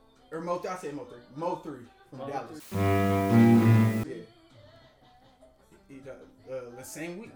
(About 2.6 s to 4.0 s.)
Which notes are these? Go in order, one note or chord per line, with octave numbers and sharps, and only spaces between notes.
G2
A#2
A2